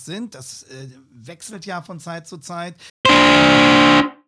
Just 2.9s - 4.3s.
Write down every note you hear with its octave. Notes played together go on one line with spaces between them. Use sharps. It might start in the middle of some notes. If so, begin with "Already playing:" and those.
D4 C5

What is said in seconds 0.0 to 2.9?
sind. Das äh, wechselt ja von Zeit zu Zeit.